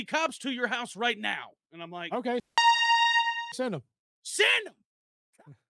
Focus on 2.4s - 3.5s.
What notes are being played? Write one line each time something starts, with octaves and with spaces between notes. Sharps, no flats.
A#5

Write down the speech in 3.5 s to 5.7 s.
send them. Send them.